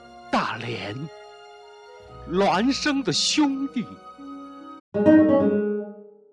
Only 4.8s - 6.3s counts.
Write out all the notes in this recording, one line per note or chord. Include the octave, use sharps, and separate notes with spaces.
G#3
D#4
A3
C#4
G#3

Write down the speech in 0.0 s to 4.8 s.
大连、孪生的兄弟，